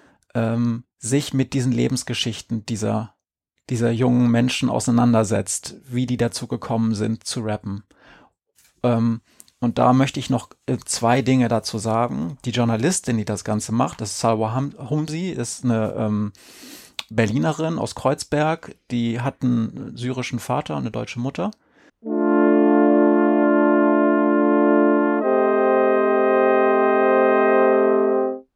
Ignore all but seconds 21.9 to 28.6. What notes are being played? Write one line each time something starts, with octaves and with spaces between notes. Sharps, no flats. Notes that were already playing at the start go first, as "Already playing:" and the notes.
A3 D4 F4
A3 C4 G4 C5 D#5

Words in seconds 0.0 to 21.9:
ähm, sich mit diesen Lebensgeschichten dieser dieser jungen Menschen auseinandersetzt, wie die dazu gekommen sind zu rappen. Ähm, und da möchte ich noch äh, zwei Dinge dazu sagen. Die Journalistin, die das Ganze macht, das ist Salwa Humsi, ist eine ähm, Berlinerin aus Kreuzberg, die hat einen syrischen Vater und eine deutsche Mutter